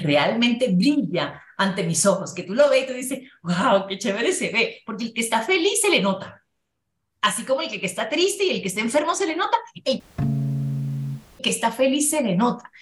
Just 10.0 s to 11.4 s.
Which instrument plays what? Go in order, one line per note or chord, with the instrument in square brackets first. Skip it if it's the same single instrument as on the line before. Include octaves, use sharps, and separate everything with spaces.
[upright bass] C#3 A3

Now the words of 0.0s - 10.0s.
realmente brilla ante mis ojos, que tú lo ves y tú dices, wow, qué chévere se ve, porque el que está feliz se le nota. Así como el que, está triste y el que está enfermo se le nota, el